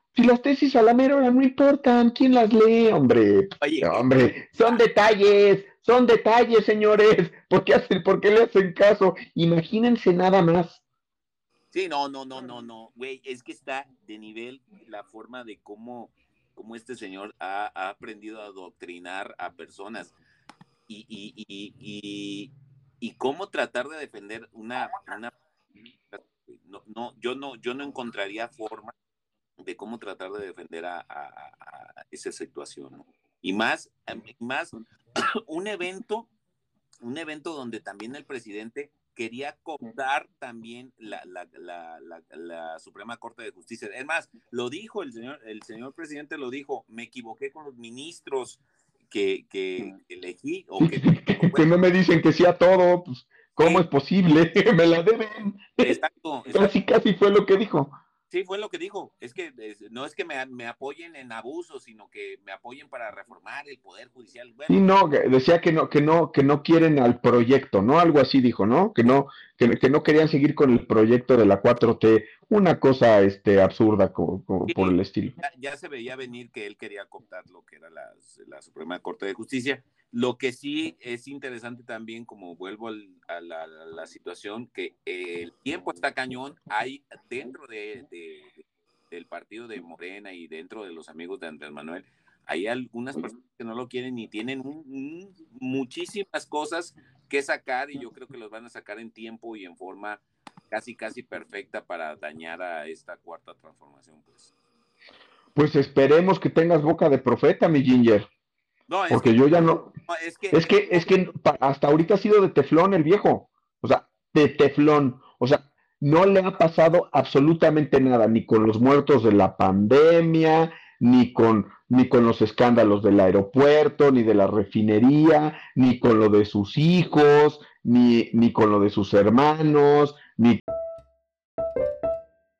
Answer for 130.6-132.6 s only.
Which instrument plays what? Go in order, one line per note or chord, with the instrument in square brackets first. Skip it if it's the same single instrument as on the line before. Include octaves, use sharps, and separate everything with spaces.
[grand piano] E5
E5
C5
D5
E5